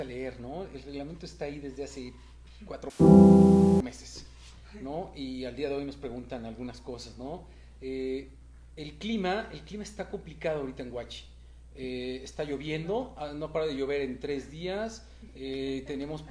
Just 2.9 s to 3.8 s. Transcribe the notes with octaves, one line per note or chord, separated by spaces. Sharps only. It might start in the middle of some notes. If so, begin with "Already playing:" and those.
F2 E3 G3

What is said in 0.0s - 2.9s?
leer, ¿no? El reglamento está ahí desde hace cuatro